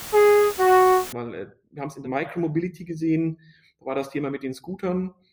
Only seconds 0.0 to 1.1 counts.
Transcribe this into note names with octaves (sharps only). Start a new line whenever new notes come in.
G#4
F#4